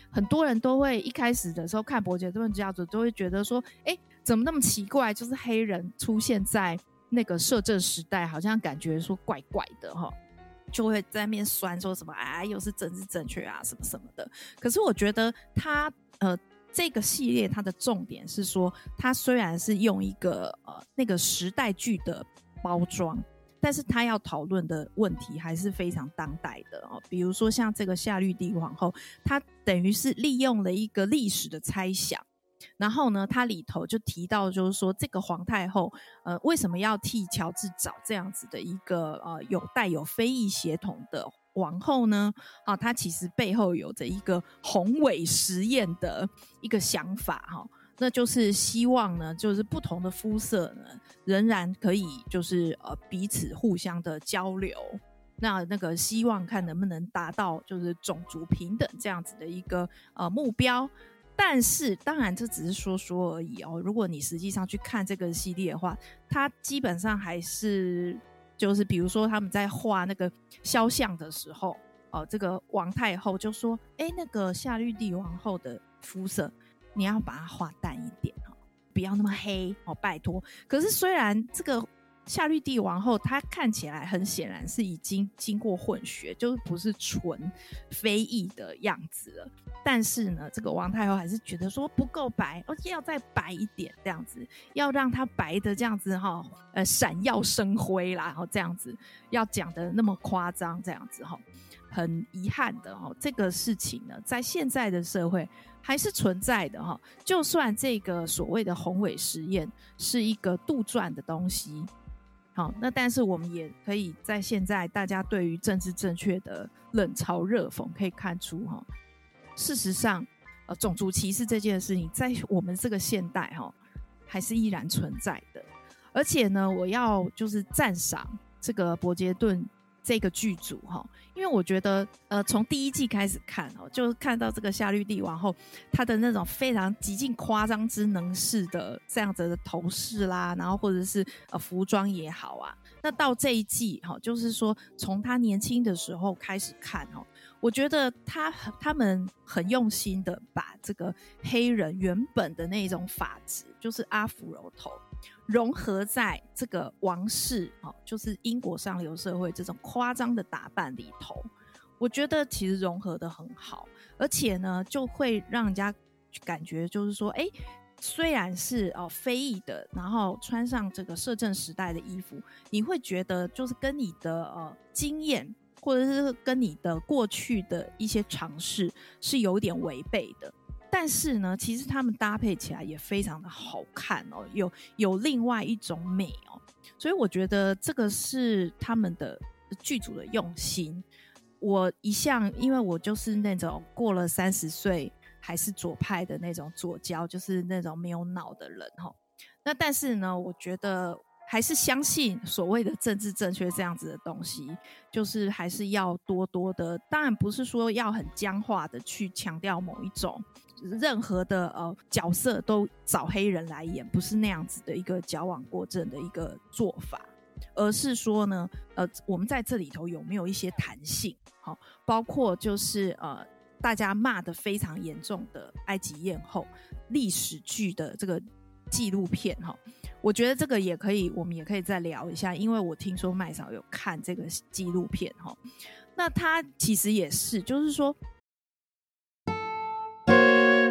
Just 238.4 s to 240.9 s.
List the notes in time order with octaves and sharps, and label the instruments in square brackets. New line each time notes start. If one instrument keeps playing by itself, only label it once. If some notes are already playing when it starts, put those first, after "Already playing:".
[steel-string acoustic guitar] A4
[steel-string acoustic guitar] A#3 F#4 C5 [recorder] C#5